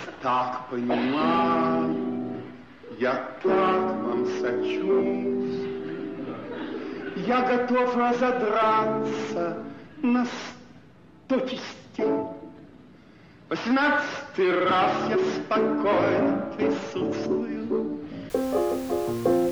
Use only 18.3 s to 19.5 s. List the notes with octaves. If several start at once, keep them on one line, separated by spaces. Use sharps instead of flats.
C4
F4 G#4 D5
C4
F4 G#4 D5
A#2
F3 C4 F4 C5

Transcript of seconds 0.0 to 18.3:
так понимаю, я так вам сочувствую. Я готов разодраться на сто частей Восемнадцатый раз я спокойно присутствую